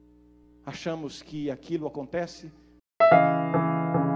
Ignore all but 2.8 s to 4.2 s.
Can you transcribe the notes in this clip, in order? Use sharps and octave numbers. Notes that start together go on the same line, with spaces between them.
E5
C#3 E3 D#5 F5
C#3 E3
C#3 E3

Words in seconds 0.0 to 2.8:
Achamos que aquilo acontece